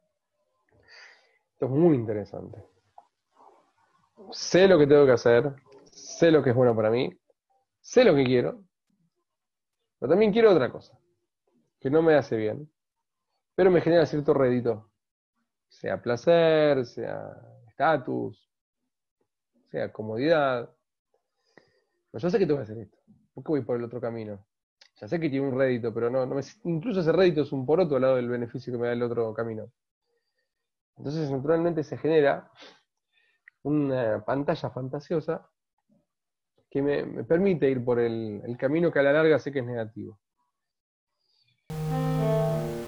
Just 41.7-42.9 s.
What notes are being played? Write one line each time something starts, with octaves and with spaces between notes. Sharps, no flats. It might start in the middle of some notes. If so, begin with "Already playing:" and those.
Already playing: D#3
C4
A3
A#2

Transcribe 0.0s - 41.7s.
Esto es muy interesante. Sé lo que tengo que hacer, sé lo que es bueno para mí, sé lo que quiero, pero también quiero otra cosa, que no me hace bien, pero me genera cierto rédito, sea placer, sea estatus, sea comodidad. Yo sé que tengo que hacer esto, ¿por qué voy por el otro camino? Ya sé que tiene un rédito, pero no, no me, incluso ese rédito es un por otro lado del beneficio que me da el otro camino. Entonces, naturalmente se genera una pantalla fantasiosa que me, permite ir por el, camino que a la larga sé que es negativo.